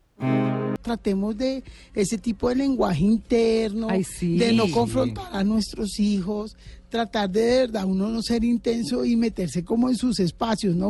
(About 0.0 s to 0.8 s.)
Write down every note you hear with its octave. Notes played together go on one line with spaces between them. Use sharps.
C3 D#3 G#3 C4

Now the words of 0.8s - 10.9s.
Tratemos de ese tipo de lenguaje interno, Ay, sí. de no Sí. confrontar a nuestros hijos, tratar de, de verdad uno no ser intenso y meterse como en sus espacios, ¿no?